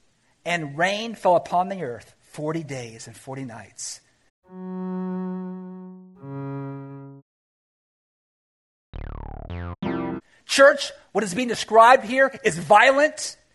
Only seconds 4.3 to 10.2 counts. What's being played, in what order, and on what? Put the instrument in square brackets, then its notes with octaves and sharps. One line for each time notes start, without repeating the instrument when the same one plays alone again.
[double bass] F#3
C#3
[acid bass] D1
F2
[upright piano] C2 F2 [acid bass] G3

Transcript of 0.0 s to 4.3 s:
and rain fell upon the earth 40 days and 40 nights.